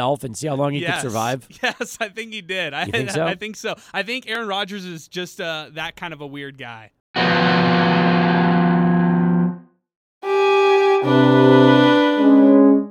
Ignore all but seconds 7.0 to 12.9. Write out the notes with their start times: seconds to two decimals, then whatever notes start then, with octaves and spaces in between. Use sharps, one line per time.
7.16 F3 B3 F#4
10.24 G4 G#5
11.04 C3 D4 B4
12.18 G#3 C#4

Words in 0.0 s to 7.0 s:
and see how long he yes. could survive? Yes, I think he did. I think so. I think so. I think Aaron Rodgers is just uh, that kind of a weird guy.